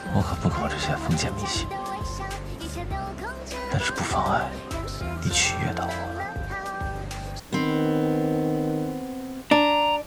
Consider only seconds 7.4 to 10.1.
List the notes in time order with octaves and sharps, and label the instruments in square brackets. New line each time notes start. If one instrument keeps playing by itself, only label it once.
[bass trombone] D#3 [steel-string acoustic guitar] B3 C4
[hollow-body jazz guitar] D4 [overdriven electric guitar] A#5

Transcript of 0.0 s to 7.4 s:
我可不搞这些封建迷信，但是不妨碍你取悦到我了。